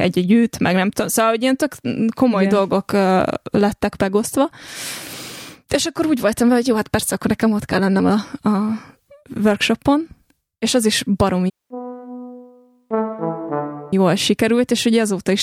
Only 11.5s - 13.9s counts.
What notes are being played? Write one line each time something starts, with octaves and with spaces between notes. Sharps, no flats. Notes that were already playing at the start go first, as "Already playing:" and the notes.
B3
A3
E3
D3